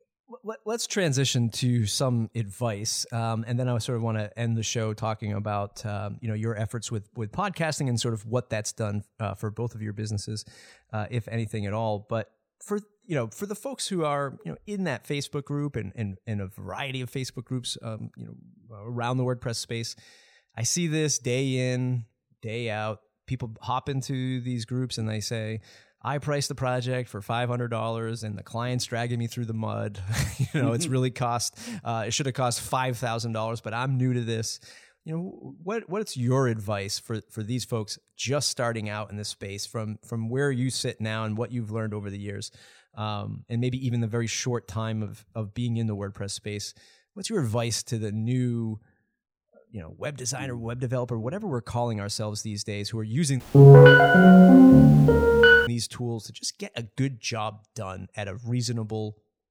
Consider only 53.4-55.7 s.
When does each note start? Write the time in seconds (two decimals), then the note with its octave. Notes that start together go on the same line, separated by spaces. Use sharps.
53.55 C#3
53.74 B4
53.86 F#6
54.00 F5
54.14 F#3
54.49 C4
54.72 D2
55.08 A#4
55.43 F#6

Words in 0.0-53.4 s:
Let, us transition to some advice, um, and then I sort of want to end the show talking about um, you know your efforts with with podcasting and sort of what that's done uh, for both of your businesses, uh, if anything at all. But for you know for the folks who are you know in that Facebook group and and, and a variety of Facebook groups, um, you know around the WordPress space, I see this day in day out. People hop into these groups and they say, I priced the project for five hundred dollars, and the client's dragging me through the mud. you know, it's really cost. Uh, it should have cost five thousand dollars, but I'm new to this. You know, what what's your advice for for these folks just starting out in this space from from where you sit now and what you've learned over the years, um, and maybe even the very short time of of being in the WordPress space? What's your advice to the new you know, web designer, web developer, whatever we're calling ourselves these days, who are using